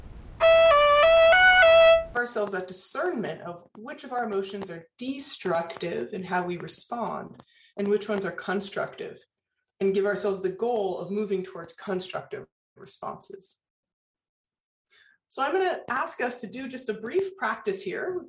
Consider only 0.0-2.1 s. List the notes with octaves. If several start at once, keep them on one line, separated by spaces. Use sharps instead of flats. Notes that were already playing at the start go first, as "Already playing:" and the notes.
E5
D5
E5
F#5
E5